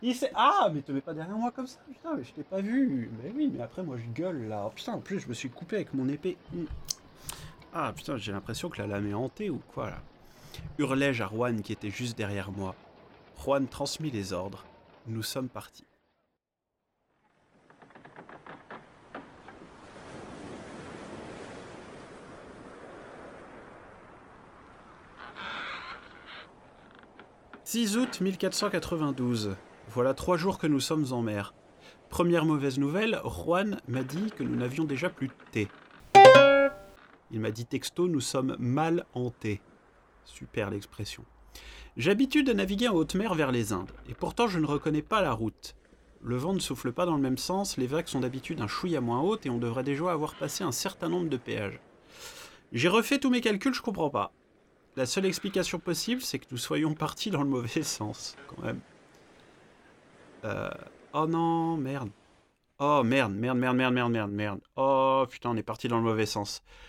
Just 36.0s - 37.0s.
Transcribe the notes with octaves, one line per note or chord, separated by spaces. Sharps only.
G4
C5
C#4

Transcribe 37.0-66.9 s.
Il m'a dit texto, nous sommes mal hantés. Super l'expression. J'ai l'habitude de naviguer en haute mer vers les Indes, et pourtant je ne reconnais pas la route. Le vent ne souffle pas dans le même sens, les vagues sont d'habitude un chouïa moins hautes et on devrait déjà avoir passé un certain nombre de péages. J'ai refait tous mes calculs, je comprends pas. La seule explication possible, c'est que nous soyons partis dans le mauvais sens, quand même. Euh... Oh non, merde. Oh merde, merde, merde, merde, merde, merde, merde. Oh putain, on est parti dans le mauvais sens.